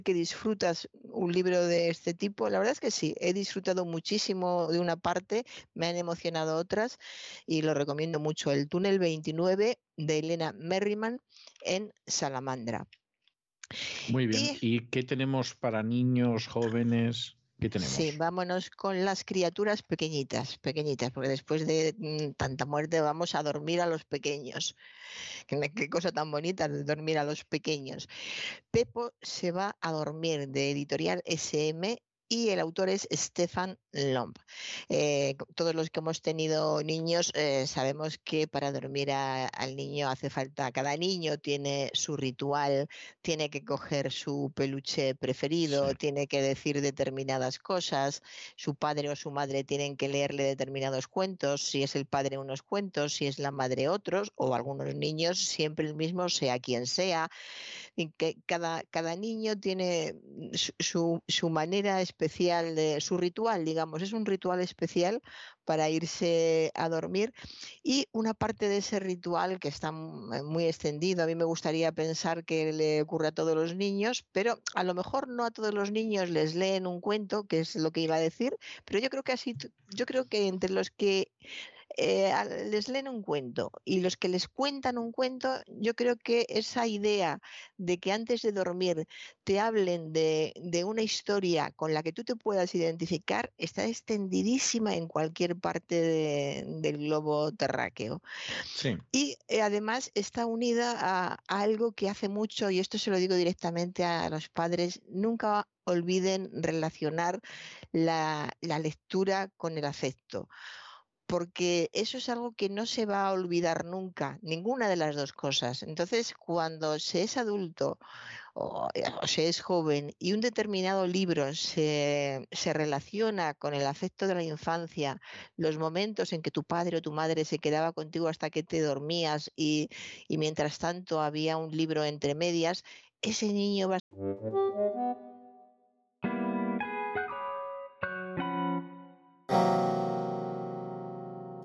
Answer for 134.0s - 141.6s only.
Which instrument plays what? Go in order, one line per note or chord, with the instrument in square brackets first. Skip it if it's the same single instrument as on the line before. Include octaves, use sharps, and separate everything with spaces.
[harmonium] G2
A2
G4
G#3
B3
[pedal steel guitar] G3 A#3 B3 E4
G#4 B4 G#5
G#4 F#5 F#6 G6
C#5 B5 D6 D#6
F#3 C#5 C#6 F#6 G6
F3 C#4 F#5 B5
[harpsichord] C3 D#3 E3 F#3 A#3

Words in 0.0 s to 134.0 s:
que disfrutas un libro de este tipo. La verdad es que sí, he disfrutado muchísimo de una parte, me han emocionado otras y lo recomiendo mucho. El túnel 29 de Elena Merriman en Salamandra. Muy bien. ¿Y qué tenemos para niños, jóvenes? Sí, vámonos con las criaturas pequeñitas, pequeñitas, porque después de mm, tanta muerte vamos a dormir a los pequeños. Qué, cosa tan bonita de dormir a los pequeños. Pepo se va a dormir de editorial SM y el autor es Stefan Lomb. Eh, todos los que hemos tenido niños eh, sabemos que para dormir al niño hace falta, cada niño tiene su ritual, tiene que coger su peluche preferido, tiene que decir determinadas cosas, su padre o su madre tienen que leerle determinados cuentos, si es el padre unos cuentos, si es la madre otros, o algunos niños siempre el mismo, sea quien sea. Y que cada, cada niño tiene su, su manera especial de su ritual, digamos, es un ritual especial para irse a dormir. Y una parte de ese ritual que está muy extendido, a mí me gustaría pensar que le ocurre a todos los niños, pero a lo mejor no a todos los niños les leen un cuento, que es lo que iba a decir, pero yo creo que así, yo creo que entre los que eh, les leen un cuento y los que les cuentan un cuento, yo creo que esa idea de que antes de dormir te hablen de, una historia con la que tú te puedas identificar está extendidísima en cualquier parte del globo terráqueo. Y eh, además está unida a, algo que hace mucho, y esto se lo digo directamente a los padres, nunca olviden relacionar la, la lectura con el afecto porque eso es algo que no se va a olvidar nunca, ninguna de las dos cosas. Entonces, cuando se es adulto o, eh, se es joven y un determinado libro se, relaciona con el afecto de la infancia, los momentos en que tu padre o tu madre se quedaba contigo hasta que te dormías y, mientras tanto había un libro entre medias, ese niño va a